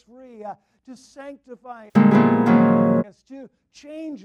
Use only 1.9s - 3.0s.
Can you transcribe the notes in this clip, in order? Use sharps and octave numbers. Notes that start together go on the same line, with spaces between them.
A#2 D3 G3 G#3 A#3
A#2 F3 B3 E4 G4 G#4
D#3 F3 F#3 A#3 C#4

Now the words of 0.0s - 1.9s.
free, uh, to sanctify